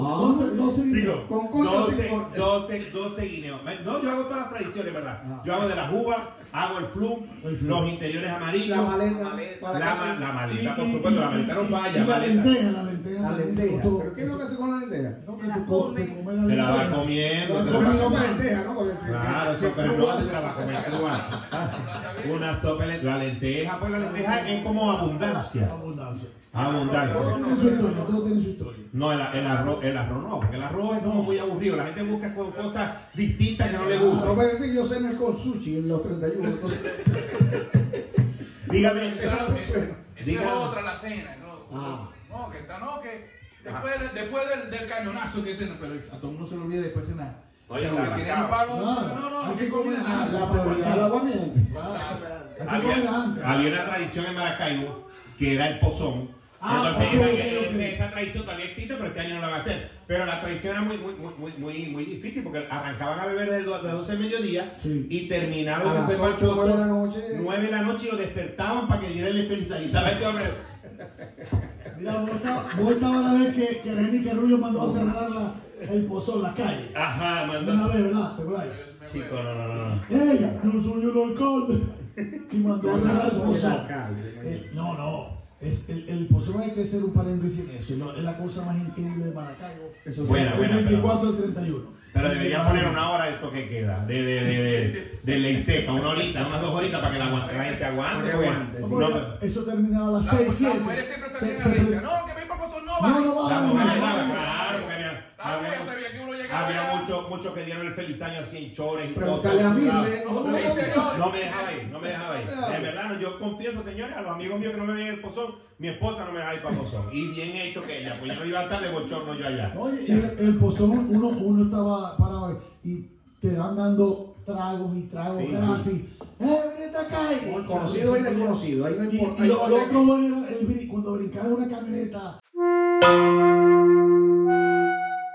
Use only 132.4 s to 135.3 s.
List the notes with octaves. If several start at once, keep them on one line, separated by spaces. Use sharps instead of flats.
F4
F3 C5 B5 D#6
F#5